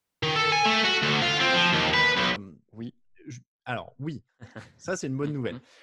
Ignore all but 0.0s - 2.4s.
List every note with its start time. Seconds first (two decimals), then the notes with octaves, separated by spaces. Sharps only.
0.23 D#3
0.36 A4
0.52 G#5
0.66 A3
0.84 F#4
1.03 D2
1.22 F4
1.40 C4
1.53 F3
1.73 D#2
1.94 B4
2.17 B1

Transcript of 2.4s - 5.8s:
Oui. Alors oui, ça c'est une bonne nouvelle.